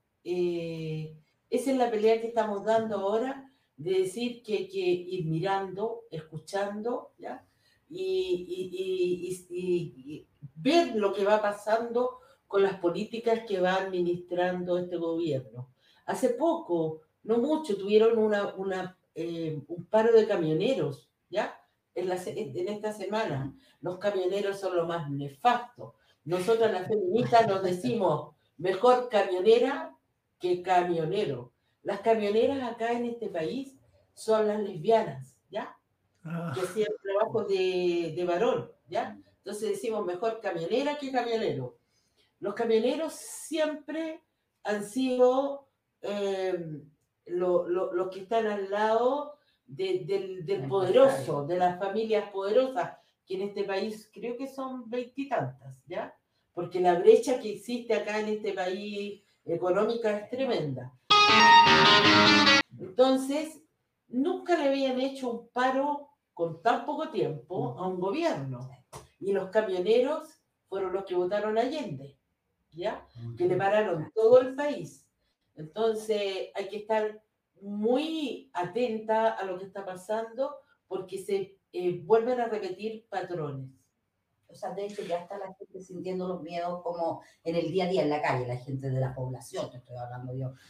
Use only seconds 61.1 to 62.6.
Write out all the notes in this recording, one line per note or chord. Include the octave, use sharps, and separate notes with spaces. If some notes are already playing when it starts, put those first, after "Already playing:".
G#4
A2
A#5
D#2
G#3
G#2
D4
C#4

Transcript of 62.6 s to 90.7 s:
Entonces, nunca le habían hecho un paro con tan poco tiempo a un gobierno. Y los camioneros fueron los que votaron Allende, ¿ya? Que le pararon todo el país. Entonces, hay que estar muy atenta a lo que está pasando porque se eh, vuelven a repetir patrones. O sea, de hecho ya está la gente sintiendo los miedos como en el día a día en la calle, la gente de la población, te estoy hablando yo.